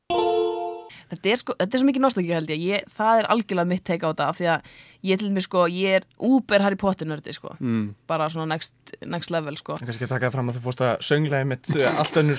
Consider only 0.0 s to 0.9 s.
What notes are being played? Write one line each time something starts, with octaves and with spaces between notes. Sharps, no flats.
F4 A4 A#4